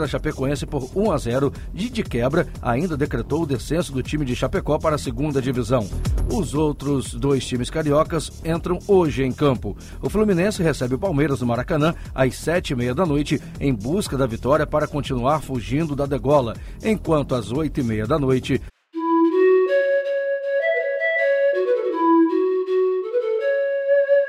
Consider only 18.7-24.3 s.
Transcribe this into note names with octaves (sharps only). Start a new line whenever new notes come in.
E4
E4
F#4
C#5
C#5
C#5
E5
B4
C#5
E5
C#5
F#4
B4
A4
F#4
E4
F#4
F#4
A4
B4
A4
C#5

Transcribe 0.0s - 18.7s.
a Chapecoense por 1 a 0 e de quebra ainda decretou o descenso do time de Chapecó para a segunda divisão. Os outros dois times cariocas entram hoje em campo. O Fluminense recebe o Palmeiras no Maracanã às sete e meia da noite em busca da vitória para continuar fugindo saindo da degola, enquanto às oito e meia da noite,